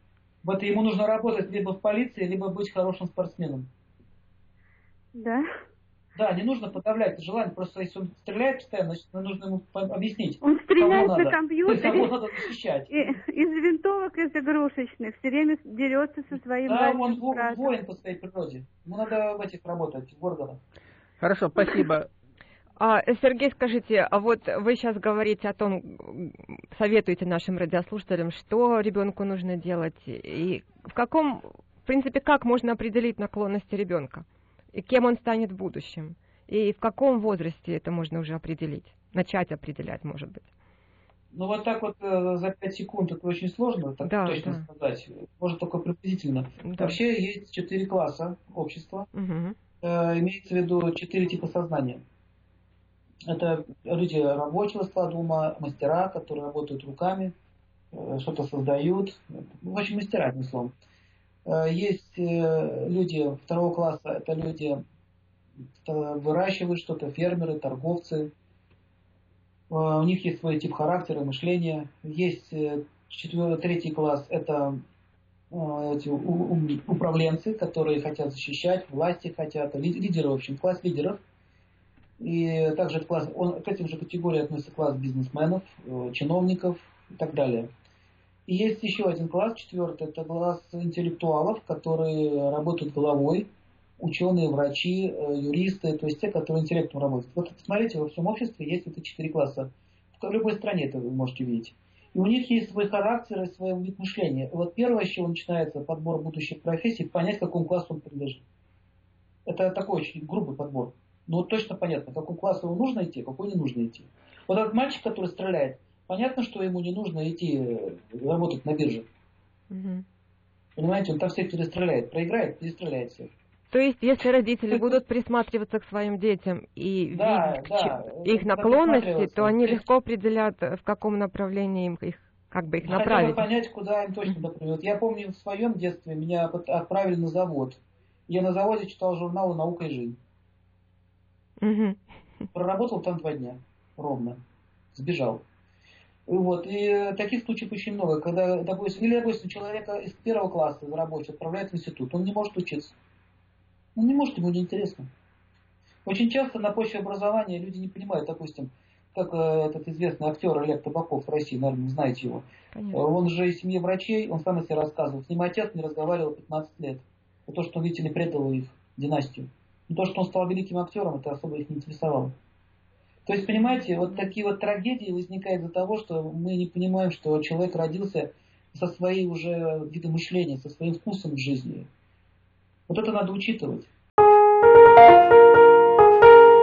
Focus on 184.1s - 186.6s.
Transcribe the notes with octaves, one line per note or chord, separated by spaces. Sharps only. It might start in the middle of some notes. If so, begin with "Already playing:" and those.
G#4
A#4
A#4
A#4
F5
F4
A#4
A#4
G#4
A#4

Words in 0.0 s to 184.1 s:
Вот ему нужно работать либо в полиции, либо быть хорошим спортсменом. Да. Да, не нужно подавлять желание, просто если он стреляет постоянно, значит, нужно ему объяснить. Он стреляет на надо. компьютере. Кого надо защищать. И, из винтовок, из игрушечных, все время дерется со своим Да, он братом. воин по своей природе. Ему надо в этих работать, в органах. Хорошо, спасибо. А, Сергей, скажите, а вот вы сейчас говорите о том, советуете нашим радиослушателям, что ребенку нужно делать, и в каком, в принципе, как можно определить наклонности ребенка? И кем он станет в будущем. И в каком возрасте это можно уже определить, начать определять, может быть. Ну вот так вот э, за 5 секунд это очень сложно так да, точно да. сказать. Можно только приблизительно. Да. Вообще есть четыре класса общества. Угу. Э, имеется в виду четыре типа сознания. Это люди рабочего склада ума, мастера, которые работают руками, э, что-то создают. В общем, мастера, одним словом. Э, есть э, люди второго класса, это люди э, выращивают что-то, фермеры, торговцы. У них есть свой тип характера, мышления. Есть четвертый, третий класс, это эти управленцы, которые хотят защищать, власти хотят, лидеры, в общем, класс лидеров. И также класс, он, к этим же категориям относится класс бизнесменов, чиновников и так далее. И есть еще один класс, четвертый, это класс интеллектуалов, которые работают головой, ученые, врачи, э, юристы, то есть те, которые интеллектом работают. Вот посмотрите, во всем обществе есть эти четыре класса. В любой стране это вы можете видеть. И у них есть свой характер и свой вид мышления. вот первое, с чего начинается подбор будущих профессий, понять, к какому классу он принадлежит. Это такой очень грубый подбор. Но вот точно понятно, к какому классу ему нужно идти, какой не нужно идти. Вот этот мальчик, который стреляет, понятно, что ему не нужно идти э, работать на бирже. Угу. Понимаете, он там всех перестреляет. Проиграет, перестреляет всех. То есть, если родители будут присматриваться к своим детям и да, видеть да, их наклонности, то они легко определят, в каком направлении им их как бы их Хотя направить. Хотя понять, куда им точно направить. Я помню в своем детстве меня отправили на завод. Я на заводе читал журналы «Наука и жизнь». Угу. Проработал там два дня ровно. Сбежал. Вот. И таких случаев очень много, когда, допустим, или, допустим, человека из первого класса рабочий отправляют в институт, он не может учиться. Он не может, ему неинтересно. Очень часто на почве образования люди не понимают, допустим, как э, этот известный актер Олег Табаков в России, наверное, знаете его. Конечно. Он же из семьи врачей, он сам о себе рассказывал. С ним отец не разговаривал 15 лет. За то, что он, видите ли, предал их династию. Но то, что он стал великим актером, это особо их не интересовало. То есть, понимаете, вот такие вот трагедии возникают из-за того, что мы не понимаем, что человек родился со своей уже видом мышления, со своим вкусом в жизни. Вот это надо учитывать.